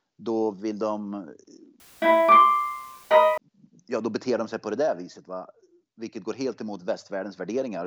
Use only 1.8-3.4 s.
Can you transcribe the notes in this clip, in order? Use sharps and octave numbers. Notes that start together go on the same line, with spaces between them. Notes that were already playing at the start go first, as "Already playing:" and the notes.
E4 B5
C6 D6
A#4 D#5 B5 C6